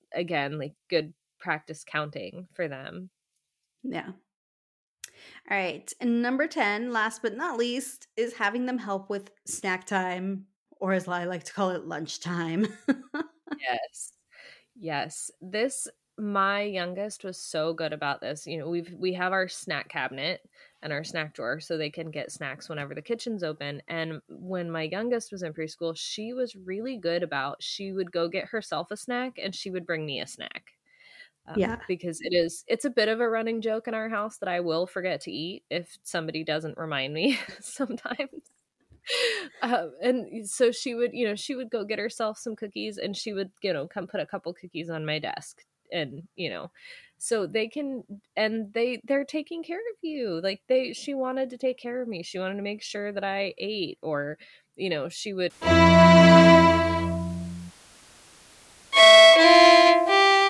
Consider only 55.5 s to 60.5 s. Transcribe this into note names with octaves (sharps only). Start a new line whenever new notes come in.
F2 E4
E5 C#6
E4 F4
G4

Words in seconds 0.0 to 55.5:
again, like good practice counting for them. Yeah. All right. And number 10, last but not least, is having them help with snack time, or as I like to call it, lunchtime. yes. Yes. This my youngest was so good about this. You know, we've we have our snack cabinet and our snack drawer so they can get snacks whenever the kitchen's open. And when my youngest was in preschool, she was really good about she would go get herself a snack and she would bring me a snack. Um, yeah. Because it is it's a bit of a running joke in our house that I will forget to eat if somebody doesn't remind me sometimes. Um, and so she would, you know, she would go get herself some cookies and she would, you know, come put a couple cookies on my desk and you know so they can and they they're taking care of you. Like they she wanted to take care of me. She wanted to make sure that i ate or you know she would